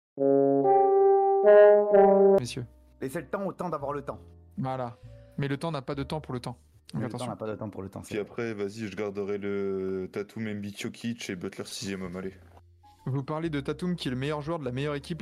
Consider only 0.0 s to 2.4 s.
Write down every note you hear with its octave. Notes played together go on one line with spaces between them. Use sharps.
C#3
G4
G#3
G3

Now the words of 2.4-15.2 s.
messieurs. Laissez le temps au temps d'avoir le temps. Voilà. Mais le temps n'a pas de temps pour le temps. Attention. n'a pas de temps pour le temps. Puis après, vas-y, je garderai le Tatum, Embiid, Jokic et Butler 6ème homme, allez. Vous parlez de Tatum qui est le meilleur joueur de la meilleure équipe